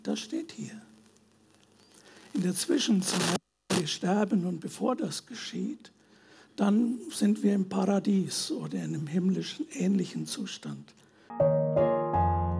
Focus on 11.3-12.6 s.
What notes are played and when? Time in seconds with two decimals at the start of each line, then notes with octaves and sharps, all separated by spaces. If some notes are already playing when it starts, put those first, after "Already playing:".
Already playing: A#3 G#4
11.40 D#3 C#5
11.76 A#3 F4 G#4 C#5
12.13 F2 G#5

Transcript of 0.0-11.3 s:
das steht hier. In der Zwischenzeit, wir sterben und bevor das geschieht, dann sind wir im Paradies oder in einem himmlischen ähnlichen Zustand.